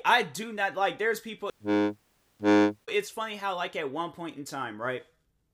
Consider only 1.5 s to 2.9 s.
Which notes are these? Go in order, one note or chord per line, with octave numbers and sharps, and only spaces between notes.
G#2
G#2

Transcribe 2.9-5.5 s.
It's funny how like at one point in time, right,